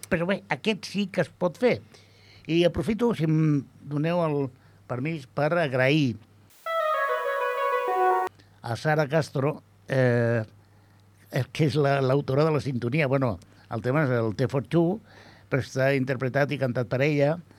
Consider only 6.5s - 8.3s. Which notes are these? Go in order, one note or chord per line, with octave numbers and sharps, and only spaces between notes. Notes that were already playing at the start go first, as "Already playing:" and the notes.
E5
D#5
C#5
B4
C#5
B4
C#5
B4
F#4
A#4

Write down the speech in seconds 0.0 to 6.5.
Però bé, aquest sí que es pot fer. I aprofito, si em doneu el permís, per agrair